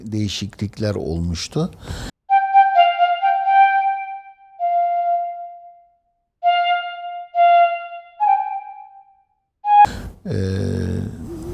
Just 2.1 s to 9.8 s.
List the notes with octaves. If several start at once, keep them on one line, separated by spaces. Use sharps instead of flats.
G5
G5
F5
F5
G5
G5
F5
F5
F5
G#5
G5
G#5